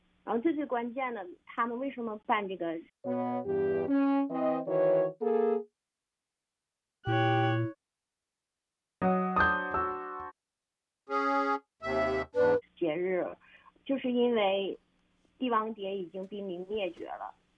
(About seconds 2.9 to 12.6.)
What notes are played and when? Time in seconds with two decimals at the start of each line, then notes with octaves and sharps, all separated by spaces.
3.05 B2 B3 C#5
3.45 E2 G2 G4
3.88 C#4
4.29 E3 C4 D#5
4.67 D#3 E3 F#4 C#5
5.21 A#3 G#4 A4
7.07 A#2 E4 G4 C#5 F#6
9.02 F#3 D#5 F#5
9.36 D4 C5 D#6 G6
9.74 F#4 E6
11.09 C#4 G#4
11.82 D#2 C3 E5
12.35 E2 G#2 D4 B4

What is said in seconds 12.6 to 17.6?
节日？就是因为帝王蝶已经濒临灭绝了，